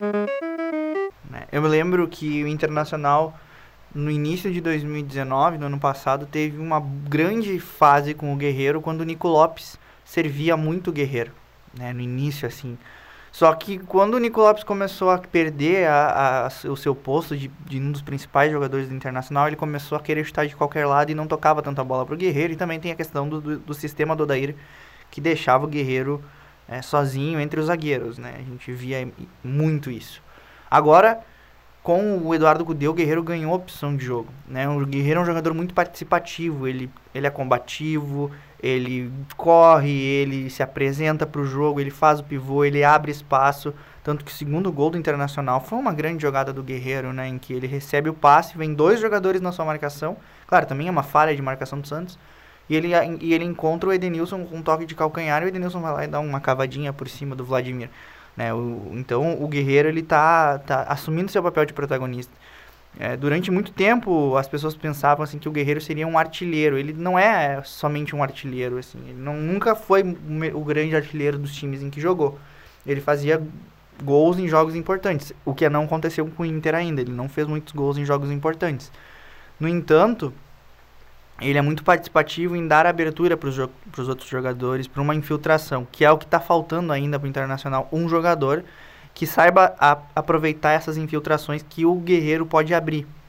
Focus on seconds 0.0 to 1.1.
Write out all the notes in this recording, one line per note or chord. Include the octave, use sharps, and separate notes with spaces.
G#3
G#3
C#5
E4
E4
D#4
G4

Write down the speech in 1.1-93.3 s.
Né? Eu me lembro que o Internacional, no início de 2019, no ano passado, teve uma grande fase com o Guerreiro, quando o Nico Lopes servia muito o Guerreiro, né? no início, assim. Só que quando o Nico Lopes começou a perder a, a, o seu posto de, de, um dos principais jogadores do Internacional, ele começou a querer estar de qualquer lado e não tocava tanta bola para o Guerreiro. E também tem a questão do, do, do sistema do Odair, que deixava o Guerreiro é, sozinho entre os zagueiros, né? A gente via muito isso. Agora, com o Eduardo Cudê, o Guerreiro ganhou opção de jogo, né? O Guerreiro é um jogador muito participativo, ele, ele é combativo, ele corre, ele se apresenta para o jogo, ele faz o pivô, ele abre espaço, tanto que o segundo gol do Internacional foi uma grande jogada do Guerreiro, né? Em que ele recebe o passe, vem dois jogadores na sua marcação, claro, também é uma falha de marcação do Santos, e ele, e ele encontra o Edenilson com um toque de calcanhar e o Edenilson vai lá e dá uma cavadinha por cima do Vladimir. Né? O, então o Guerreiro ele tá, tá assumindo seu papel de protagonista. É, durante muito tempo as pessoas pensavam assim que o Guerreiro seria um artilheiro. Ele não é somente um artilheiro, assim. Ele não, nunca foi o grande artilheiro dos times em que jogou. Ele fazia gols em jogos importantes, o que não aconteceu com o Inter ainda. Ele não fez muitos gols em jogos importantes. No entanto, ele é muito participativo em dar abertura para os outros jogadores, para uma infiltração, que é o que está faltando ainda para o Internacional. Um jogador que saiba aproveitar essas infiltrações que o Guerreiro pode abrir.